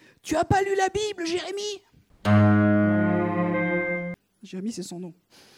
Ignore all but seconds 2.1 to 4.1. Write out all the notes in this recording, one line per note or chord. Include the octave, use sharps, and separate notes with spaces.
G#2 G#3
F3
C5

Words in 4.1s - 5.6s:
Jérémie, c'est son nom.